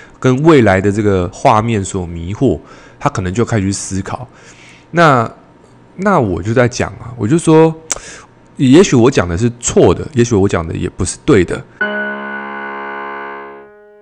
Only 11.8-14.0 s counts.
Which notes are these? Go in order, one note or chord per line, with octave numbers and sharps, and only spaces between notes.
C#2 G#3 F#6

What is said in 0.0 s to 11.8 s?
跟未来的这个画面所迷惑，他可能就开始去思考。那那我就在讲啊，我就说，也许我讲的是错的，也许我讲的也不是对的。